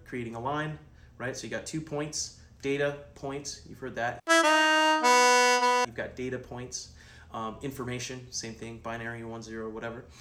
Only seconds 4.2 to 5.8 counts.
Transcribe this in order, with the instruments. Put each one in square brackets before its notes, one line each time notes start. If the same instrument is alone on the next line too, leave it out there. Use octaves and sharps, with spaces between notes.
[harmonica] E4
D#4
B3
B3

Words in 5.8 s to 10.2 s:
You've got data points. Um, information, same thing, binary, one, zero, whatever.